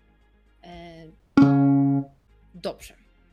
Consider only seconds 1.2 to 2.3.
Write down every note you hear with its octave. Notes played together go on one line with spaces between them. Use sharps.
C#3 C#4